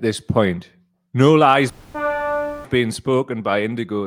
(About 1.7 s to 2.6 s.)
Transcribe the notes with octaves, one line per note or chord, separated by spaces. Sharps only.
D4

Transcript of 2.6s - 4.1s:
being spoken by Indigo